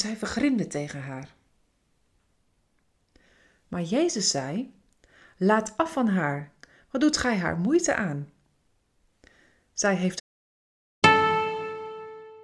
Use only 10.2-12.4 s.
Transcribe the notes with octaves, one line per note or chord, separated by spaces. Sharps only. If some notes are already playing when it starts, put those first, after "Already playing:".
A4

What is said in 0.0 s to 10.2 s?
zij vergrimde tegen haar. Maar Jezus zei: Laat af van haar, wat doet gij haar moeite aan? Zij heeft